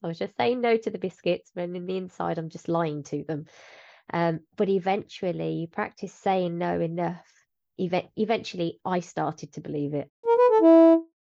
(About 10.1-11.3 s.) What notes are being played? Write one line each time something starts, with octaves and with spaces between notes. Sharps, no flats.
A#4
B4
A4
E4